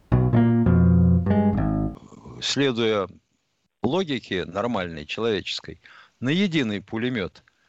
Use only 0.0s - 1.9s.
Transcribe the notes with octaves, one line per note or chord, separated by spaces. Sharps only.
B1 B2
A#2 A3 A#3
F2 B2 F3
G2 G#3
D1 G#1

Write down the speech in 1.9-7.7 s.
следуя логике нормальной, человеческой, на единый пулемет–